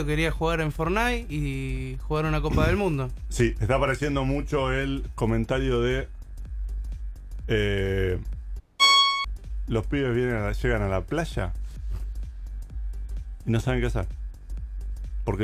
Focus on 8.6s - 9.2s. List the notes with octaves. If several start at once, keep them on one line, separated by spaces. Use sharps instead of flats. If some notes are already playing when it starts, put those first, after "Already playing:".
C#6